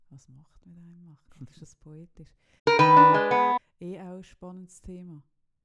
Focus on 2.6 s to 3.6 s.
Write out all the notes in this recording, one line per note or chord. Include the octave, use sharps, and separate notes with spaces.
A#4
D#3 B4
D4
G#3
B3